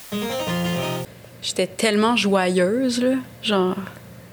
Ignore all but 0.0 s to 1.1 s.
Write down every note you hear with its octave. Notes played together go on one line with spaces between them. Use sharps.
G#3
A#3
C4
D#4
F2 F4
F4
C3 F3
D#4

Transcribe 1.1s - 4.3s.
j'étais tellement joyeuse là, genre,